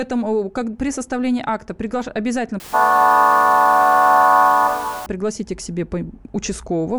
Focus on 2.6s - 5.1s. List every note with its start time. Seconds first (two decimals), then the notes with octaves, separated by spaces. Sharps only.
2.73 A3 B3 D4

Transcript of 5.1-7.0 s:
пригласите к себе участкового